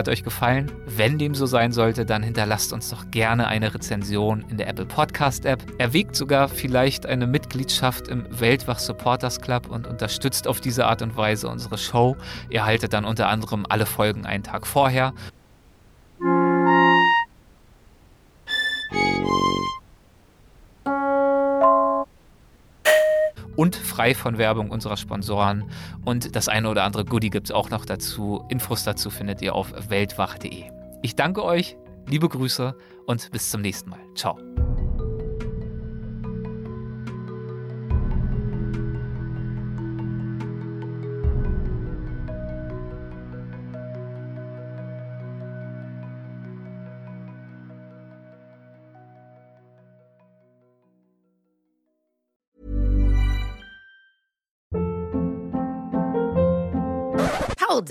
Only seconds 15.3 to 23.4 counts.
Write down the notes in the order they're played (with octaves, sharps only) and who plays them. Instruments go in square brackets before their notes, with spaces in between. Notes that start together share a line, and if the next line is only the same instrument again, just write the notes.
[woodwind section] F3 C#4 F4
[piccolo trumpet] A#5
[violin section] A6
[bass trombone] F#1 [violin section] G#4 C#7
[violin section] C6
[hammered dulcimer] C#4
[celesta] E5 C6
[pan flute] D#5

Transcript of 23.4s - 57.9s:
und frei von Werbung unserer Sponsoren. Und das eine oder andere Goodie gibt's auch noch dazu. Infos dazu findet ihr auf weltwach.de. Ich danke euch, liebe Grüße und bis zum nächsten Mal. Ciao. Hold